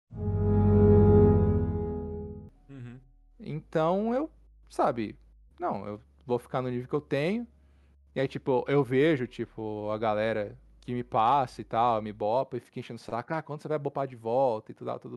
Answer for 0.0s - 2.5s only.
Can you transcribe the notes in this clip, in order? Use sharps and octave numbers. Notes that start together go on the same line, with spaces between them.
G1 E2 G#3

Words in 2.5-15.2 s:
Uhum. Então eu, sabe, não, eu vou ficar no nível que eu tenho. E aí, tipo, eu vejo, tipo, a galera que me passa e tal, me bopa e fica enchendo o saco, ah, quando você vai bopar de volta e tudo, tudo